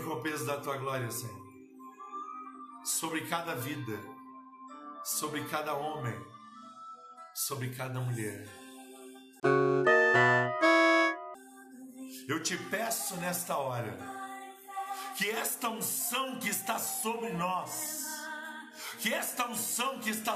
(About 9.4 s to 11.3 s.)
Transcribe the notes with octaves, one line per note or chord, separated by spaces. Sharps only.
C#3 F#4
A#3 D#5 A5
B2 F5 B5
E4 C#5